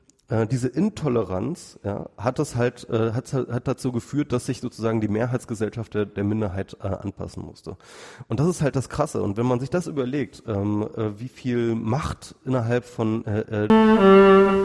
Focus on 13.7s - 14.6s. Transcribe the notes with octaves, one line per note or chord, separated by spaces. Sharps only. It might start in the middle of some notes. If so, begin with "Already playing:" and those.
Already playing: A3
G3